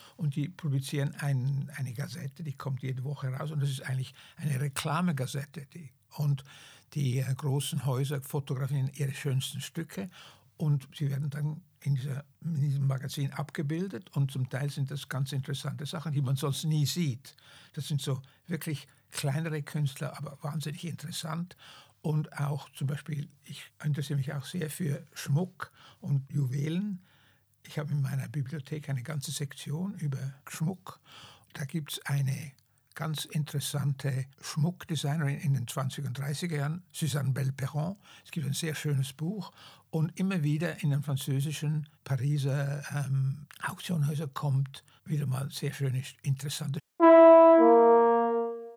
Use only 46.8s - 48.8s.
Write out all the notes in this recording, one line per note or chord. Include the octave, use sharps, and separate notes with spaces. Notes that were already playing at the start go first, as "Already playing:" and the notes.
E4
A#3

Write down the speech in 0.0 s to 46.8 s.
und die produzieren ein, eine Gazette, die kommt jede Woche raus und das ist eigentlich eine Reklamegazette. Die, und die äh, großen Häuser fotografieren ihre schönsten Stücke und sie werden dann in, dieser, in, diesem Magazin abgebildet und zum Teil sind das ganz interessante Sachen, die man sonst nie sieht. Das sind so wirklich kleinere Künstler, aber wahnsinnig interessant und auch zum Beispiel, ich interessiere mich auch sehr für Schmuck und Juwelen. Ich habe in meiner Bibliothek eine ganze Sektion über Schmuck. Da gibt es eine ganz interessante Schmuckdesignerin in den 20er und 30er Jahren, Suzanne Belperron. Es gibt ein sehr schönes Buch und immer wieder in den französischen Pariser ähm, Auktionshäusern kommt wieder mal sehr schöne, interessante